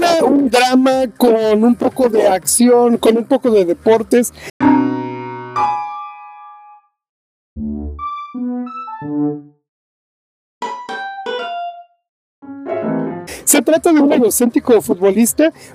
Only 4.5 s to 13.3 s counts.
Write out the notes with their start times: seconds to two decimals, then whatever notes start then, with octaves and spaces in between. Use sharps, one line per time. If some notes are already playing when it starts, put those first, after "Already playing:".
4.60 B2 C4 D4 D#4 A#5
5.56 G#5 B5 D6
7.56 D2
7.99 D6
8.34 B3
8.66 E6
8.87 A5
9.01 D3
10.62 B5
10.89 G5
11.26 B4
11.39 F5
12.42 C#4
12.66 F4 F#4 G#4 C#5 E5
12.82 D#3 E3 A3 A#3 C4 G4
13.07 F3